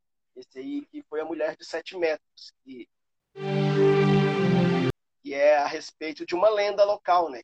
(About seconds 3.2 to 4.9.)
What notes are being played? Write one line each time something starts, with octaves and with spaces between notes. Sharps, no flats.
D3 G3 G4
G4
C3 F3 G4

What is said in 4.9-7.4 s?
que é a respeito de uma lenda local, né?